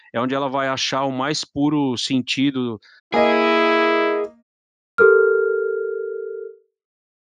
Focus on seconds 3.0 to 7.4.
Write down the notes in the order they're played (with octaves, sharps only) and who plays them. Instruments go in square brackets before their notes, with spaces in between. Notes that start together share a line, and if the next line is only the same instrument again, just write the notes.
[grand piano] A#3 D#5 [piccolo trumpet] E4 [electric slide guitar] G#4 G#5
[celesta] G4 A4 A#4 F6